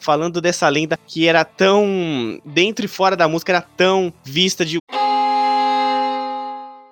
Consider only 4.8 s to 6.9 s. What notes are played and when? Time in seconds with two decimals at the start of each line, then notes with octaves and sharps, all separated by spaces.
4.90 C4 G#4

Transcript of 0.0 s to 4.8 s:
falando dessa lenda que era tão dentro e fora da música era tão vista de,